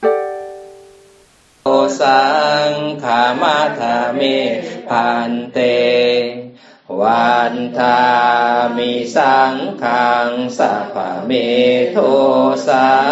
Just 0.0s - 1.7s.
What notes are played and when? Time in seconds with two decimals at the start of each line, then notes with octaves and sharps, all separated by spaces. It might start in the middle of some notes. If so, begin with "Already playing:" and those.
0.03 G4 A4 D5 F#5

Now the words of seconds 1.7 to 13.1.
สังขามาธาเมพันเตวันทามิสังขังสัพเมโทสั